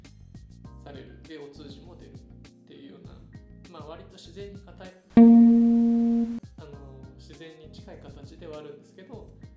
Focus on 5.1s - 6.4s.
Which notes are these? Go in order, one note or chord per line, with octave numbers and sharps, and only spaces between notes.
A#3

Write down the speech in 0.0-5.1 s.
される。でお通じも出るっていうようなまあ割と自然に硬い